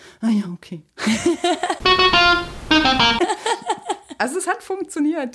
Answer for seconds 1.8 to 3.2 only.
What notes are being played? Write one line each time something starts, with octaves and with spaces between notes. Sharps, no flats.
F#4
F#4
F4
D#4
C4
A#3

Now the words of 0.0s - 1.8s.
Ah ja, okay.